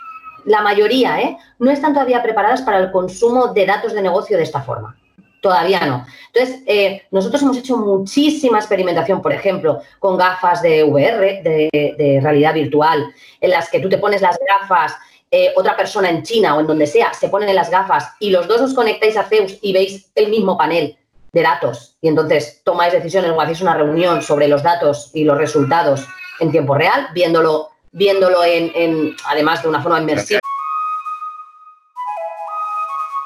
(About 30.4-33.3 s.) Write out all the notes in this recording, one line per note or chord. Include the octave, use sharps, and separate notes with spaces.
C#6
D#6
D#6
B5
G#5
E5
G#5
D#6
C#6
D#6
C#6